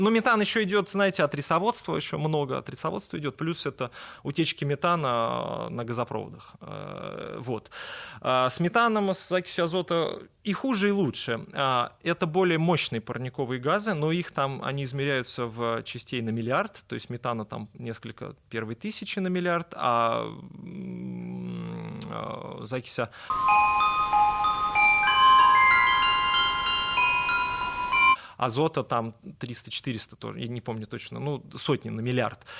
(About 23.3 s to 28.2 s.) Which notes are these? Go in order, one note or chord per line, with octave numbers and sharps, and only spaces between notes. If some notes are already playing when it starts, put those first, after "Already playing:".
Already playing: C6 D#6
G#5 D#7
D#6
G#5
D#6
G#5 D7
G6
C6 G#6
B5 G#6
C7
F6 B6
G7
F6 F7
F6 G7
F6 F7
B5 D#7
F6
B5
C6 D7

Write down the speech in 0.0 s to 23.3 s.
Но метан еще идет, знаете, от рисоводства еще много, от рисоводства идет, плюс это утечки метана на газопроводах. Вот. А с метаном, с закисью азота и хуже, и лучше. А, это более мощные парниковые газы, но их там, они измеряются в частей на миллиард, то есть метана там несколько первой тысячи на миллиард, а закися